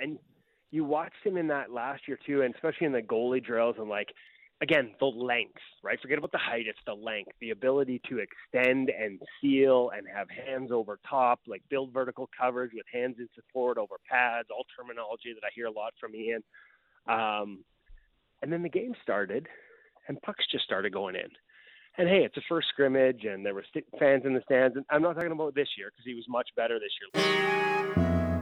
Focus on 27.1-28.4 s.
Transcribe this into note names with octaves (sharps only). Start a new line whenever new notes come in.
D#3 F#3 G#3 G4
G#5
F2 B3 E5